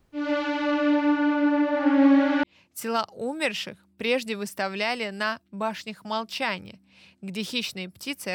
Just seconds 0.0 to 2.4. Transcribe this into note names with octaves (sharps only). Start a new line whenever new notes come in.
D4
C#4
D4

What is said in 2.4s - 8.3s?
Тела умерших прежде выставляли на башнях молчания, где хищные птицы